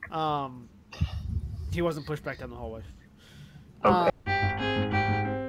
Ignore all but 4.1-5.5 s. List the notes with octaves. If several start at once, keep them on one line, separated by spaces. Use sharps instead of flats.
G#1 G4
G#1
C4 G#4
G#2
G#1 G4
G#2
C4